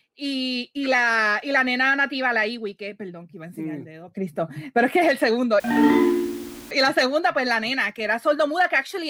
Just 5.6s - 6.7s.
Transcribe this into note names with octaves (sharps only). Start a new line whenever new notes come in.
A#3
D4
A4
C#4
F4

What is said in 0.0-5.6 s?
y, y, la, y la nena nativa, la Iwi, que, perdón, que iba a enseñar el Mm. dedo, Cristo, pero es que es el segundo.